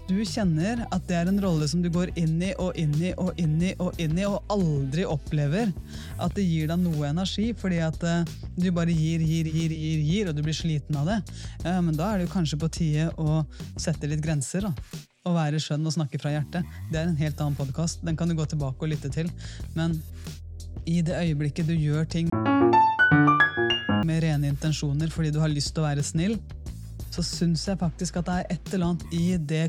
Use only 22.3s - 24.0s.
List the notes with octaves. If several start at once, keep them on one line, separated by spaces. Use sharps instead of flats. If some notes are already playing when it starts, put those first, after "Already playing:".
A2
C#4
A#2
A5
F#6
D3
D6
G#6
A#2
F7
G#2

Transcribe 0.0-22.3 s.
du kjenner at det er en rolle som du går inn i og inn i og inn i og inn i, og aldri opplever at det gir deg noe energi, fordi at uh, du bare gir, gir, gir, gir, gir, og du blir sliten av det, ja, men da er det jo kanskje på tide å sette litt grenser. da. Å være skjønn og snakke fra hjertet. Det er en helt annen podkast. Den kan du gå tilbake og lytte til. Men i det øyeblikket du gjør ting